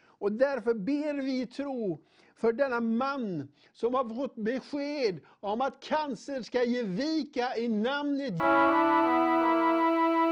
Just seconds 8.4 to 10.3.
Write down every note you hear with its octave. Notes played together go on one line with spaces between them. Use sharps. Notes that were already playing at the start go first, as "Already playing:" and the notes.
Already playing: C#4 E4
D4
B3
A#3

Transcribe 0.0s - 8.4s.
Och därför ber vi i tro för denna man som har fått besked om att cancer ska ge vika i namnet